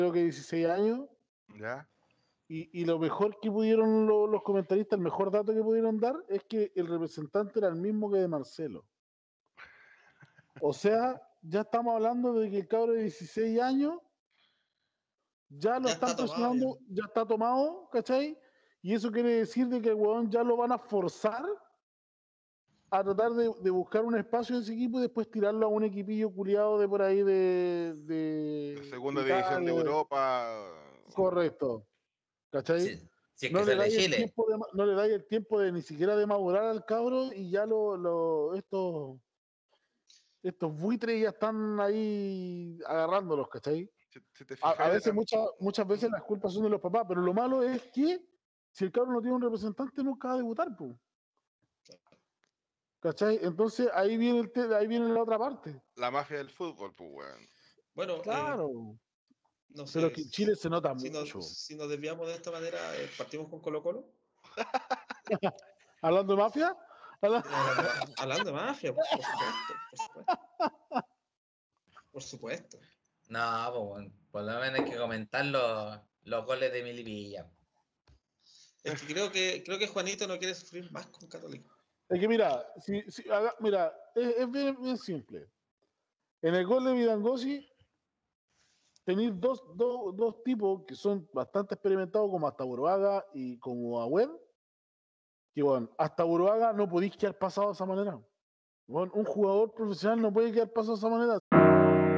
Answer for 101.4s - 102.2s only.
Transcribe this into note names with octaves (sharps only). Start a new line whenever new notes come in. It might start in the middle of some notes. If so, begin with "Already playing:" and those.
F#2 D#3 F#3